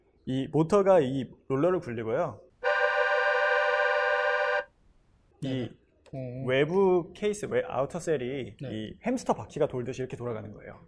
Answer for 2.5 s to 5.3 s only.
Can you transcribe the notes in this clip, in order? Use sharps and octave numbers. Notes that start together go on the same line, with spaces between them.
B4 C5 D5 G5 A#5